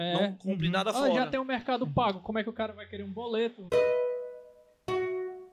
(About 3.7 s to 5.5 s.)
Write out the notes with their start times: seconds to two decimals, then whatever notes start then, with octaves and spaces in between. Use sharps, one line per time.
3.72 B4 D#5
4.88 F#4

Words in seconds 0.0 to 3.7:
É. Não compre nada Ah, fora. já tem o mercado pago, como é que o cara vai querer um boleto?